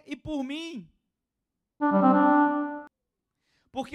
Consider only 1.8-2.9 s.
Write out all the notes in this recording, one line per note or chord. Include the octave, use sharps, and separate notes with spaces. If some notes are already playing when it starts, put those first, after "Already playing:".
D4
G3
C4
D4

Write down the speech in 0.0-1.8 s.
e por mim.